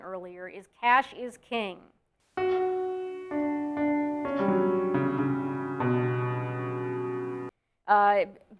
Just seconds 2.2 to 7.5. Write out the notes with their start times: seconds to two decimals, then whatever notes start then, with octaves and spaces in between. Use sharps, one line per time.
2.37 F#4
3.31 D4
3.77 D4
4.25 C#4
4.40 G3
4.48 F#3
4.94 C#3
5.18 C#3
5.80 B2